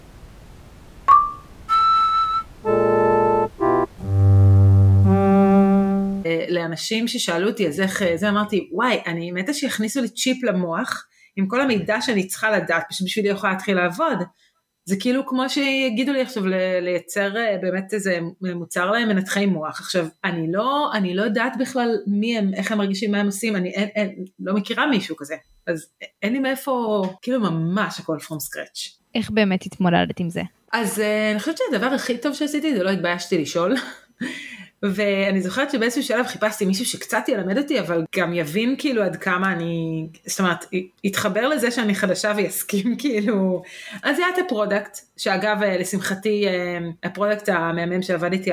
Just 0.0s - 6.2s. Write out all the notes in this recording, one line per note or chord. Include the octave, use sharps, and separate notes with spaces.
C#6 D6
E6
A#2 G#3 A4 A5
B2 E4 F4 G4
G2
G3